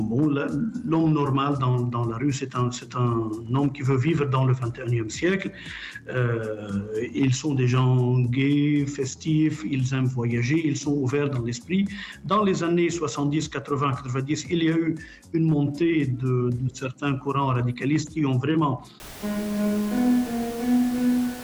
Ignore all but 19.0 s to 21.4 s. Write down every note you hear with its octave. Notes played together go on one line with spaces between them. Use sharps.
G#3
G#3
B3
A#3
B3
B3